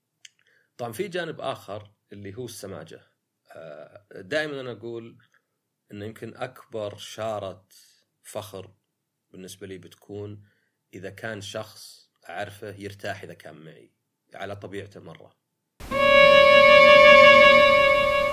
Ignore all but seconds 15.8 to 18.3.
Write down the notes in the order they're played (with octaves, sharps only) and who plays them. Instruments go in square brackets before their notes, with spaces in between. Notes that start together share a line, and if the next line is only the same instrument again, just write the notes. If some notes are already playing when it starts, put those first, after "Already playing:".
[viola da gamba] C#5 D5